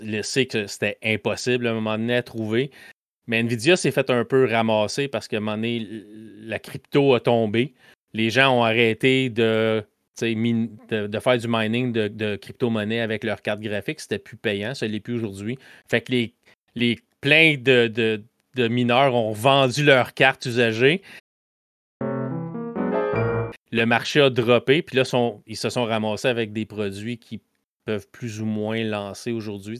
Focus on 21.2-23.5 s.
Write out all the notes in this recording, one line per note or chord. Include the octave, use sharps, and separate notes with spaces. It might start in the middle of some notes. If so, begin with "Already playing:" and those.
C3 A3 C#5
E3
A#3
F#3 G#3 B3 D4
G#4 C5 D5 E5 A5
A#1 A2 A#4 D7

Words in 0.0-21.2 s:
sait que c'était impossible à un moment donné à trouver. Mais Nvidia s'est fait un peu ramasser parce qu'à un moment donné, la crypto a tombé. Les gens ont arrêté de, de, faire du mining de, crypto-monnaie avec leurs cartes graphiques. C'était plus payant, ça l'est plus aujourd'hui. Fait que les, les plein de, de, mineurs ont vendu leurs cartes usagées.